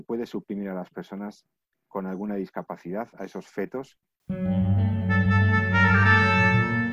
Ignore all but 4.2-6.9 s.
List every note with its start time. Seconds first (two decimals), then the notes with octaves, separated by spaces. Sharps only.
4.30 F#3
4.45 G2
4.61 G2
4.77 A3
4.93 F#3
5.09 G2 A4
5.25 G2
5.30 A4
5.41 A3
5.53 A4
5.57 F#3
5.73 G2 A#4
5.84 A4
5.90 G2
5.95 G4
6.05 A3 A4
6.22 F#3
6.37 A#2
6.54 A#2
6.69 A#3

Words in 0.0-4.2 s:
puede suprimir a las personas con alguna discapacidad, a esos fetos,